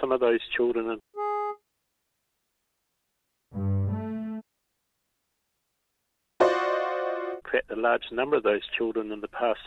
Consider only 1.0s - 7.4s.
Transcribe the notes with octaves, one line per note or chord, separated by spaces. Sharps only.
G#4
G2
A3
F4 F#4 C5 D5 D#5 C#6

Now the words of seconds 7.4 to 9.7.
fact, a large number of those children in the past